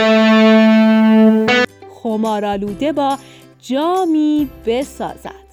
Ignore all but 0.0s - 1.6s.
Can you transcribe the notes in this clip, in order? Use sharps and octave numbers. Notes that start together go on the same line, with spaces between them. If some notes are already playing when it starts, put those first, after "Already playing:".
Already playing: A3
B3